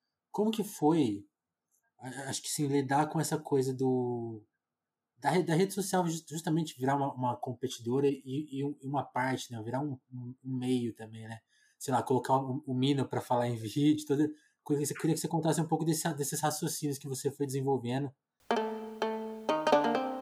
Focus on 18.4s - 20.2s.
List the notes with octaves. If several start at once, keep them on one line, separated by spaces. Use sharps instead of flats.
A#3
A3
A3
D#3 D#4
D#4
D3 D4
A#3
C4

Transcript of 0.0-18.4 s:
Como que foi? Acho que sim, lidar com essa coisa do. Da, da rede social justamente virar uma, uma competidora e, e, uma parte, né? Virar um, um, meio também, né? Sei lá, colocar o um, um Mino para falar em vídeo, toda eu queria que você contasse um pouco desse, desses raciocínios que você foi desenvolvendo,